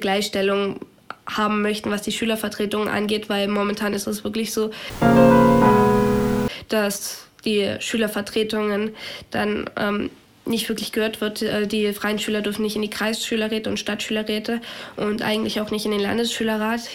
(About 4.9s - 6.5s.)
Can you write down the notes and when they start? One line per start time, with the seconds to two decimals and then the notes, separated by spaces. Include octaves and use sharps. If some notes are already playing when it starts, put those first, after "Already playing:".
5.01 C#3 F3 A#3 F5
5.16 C5
5.31 B4
5.61 B2 G#3 B3 B4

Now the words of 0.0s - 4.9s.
Gleichstellung haben möchten, was die Schülervertretungen angeht, weil momentan ist es wirklich so,